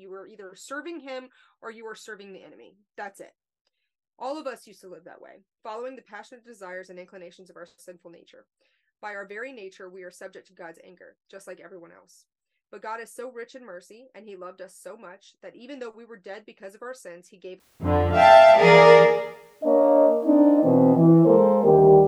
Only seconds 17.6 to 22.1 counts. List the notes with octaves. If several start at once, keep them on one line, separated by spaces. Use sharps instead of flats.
F2 D3
E5 F5 G5 A5
E3 A#3 G#4 A#4 D5
A#3 D4 C#5 D#5
A#3 C4 D4 D#4
B2 E3 C4
E3
G#3 A#3 A4 A#4 C5
D2 D#3 G3 G4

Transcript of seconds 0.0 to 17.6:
You are either serving him or you are serving the enemy. That's it. All of us used to live that way, following the passionate desires and inclinations of our sinful nature. By our very nature, we are subject to God's anger, just like everyone else. But God is so rich in mercy, and He loved us so much that even though we were dead because of our sins, He gave